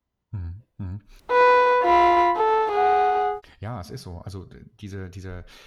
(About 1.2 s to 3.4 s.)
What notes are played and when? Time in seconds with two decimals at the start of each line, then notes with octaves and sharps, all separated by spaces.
1.32 B4
1.83 F4 B5
2.37 A4
2.72 G#4 F#5